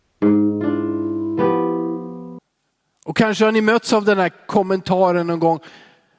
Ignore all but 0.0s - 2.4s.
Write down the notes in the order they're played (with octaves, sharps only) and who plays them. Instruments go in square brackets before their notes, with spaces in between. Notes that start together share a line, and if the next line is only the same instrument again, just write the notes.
[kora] G#2 [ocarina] D#4
[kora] D4 F4 [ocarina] E4
[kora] F3 B3 G4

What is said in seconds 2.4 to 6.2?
Och kanske har ni mötts av den här kommentaren någon gång.